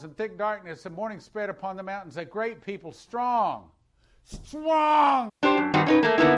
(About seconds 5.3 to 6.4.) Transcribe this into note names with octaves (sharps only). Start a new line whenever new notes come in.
D4 G4 C5
F#2
G2 D#3 G3 C4 D#4 F#4
C#4 D#4 B4
A3 A#3
D3 A#3 B3 D#4 E4